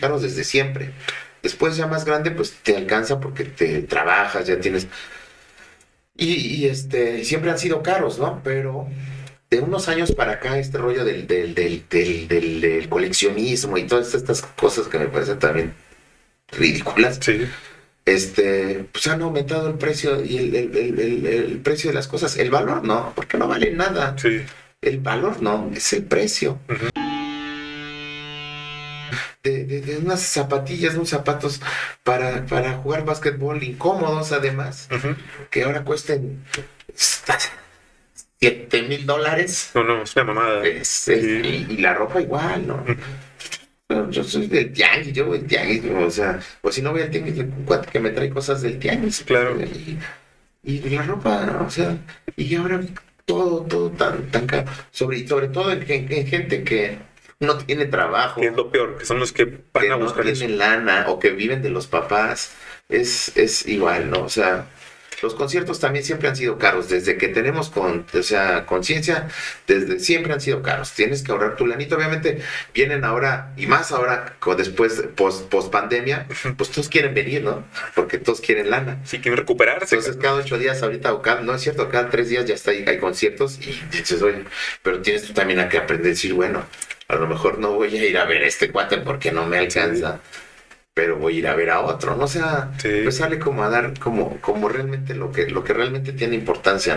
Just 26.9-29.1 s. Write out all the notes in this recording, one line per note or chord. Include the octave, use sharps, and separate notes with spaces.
D3 D4 D5